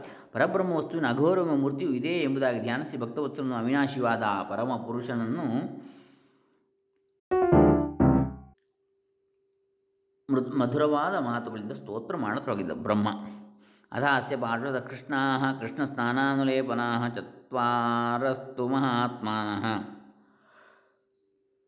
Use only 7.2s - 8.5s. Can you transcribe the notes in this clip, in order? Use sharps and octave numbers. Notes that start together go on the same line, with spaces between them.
F#4
F4
D#2 D3 F3 G#3 D4 E4
C#2 C3 E3 G3